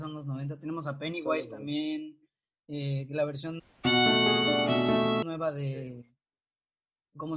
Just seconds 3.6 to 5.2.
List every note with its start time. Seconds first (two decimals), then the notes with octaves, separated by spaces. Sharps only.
3.84 B2 F#5
4.06 A3
4.26 G#4
4.47 D4
4.68 B2 E5
4.88 A3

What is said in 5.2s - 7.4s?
nueva de... ¿Cómo